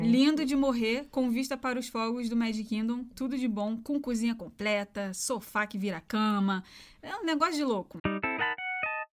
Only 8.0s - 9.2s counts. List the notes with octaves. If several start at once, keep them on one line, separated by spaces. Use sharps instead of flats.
G3 D#4
C4 E4 A4
D#4 A#4 F#5 A5 B5
F#5
D#5 A5